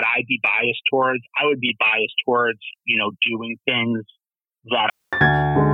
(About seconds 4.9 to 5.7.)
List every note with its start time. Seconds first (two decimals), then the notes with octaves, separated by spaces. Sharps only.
5.13 A6
5.21 D2 G#6
5.55 D3 G#3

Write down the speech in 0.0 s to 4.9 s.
I be biased towards? I would be biased towards, you know, doing things that